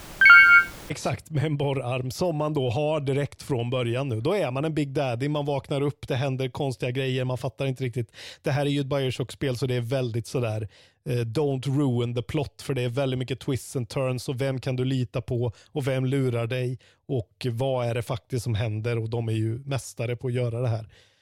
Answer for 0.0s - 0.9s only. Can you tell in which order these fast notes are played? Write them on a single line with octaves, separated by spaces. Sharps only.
G6 C#7 F6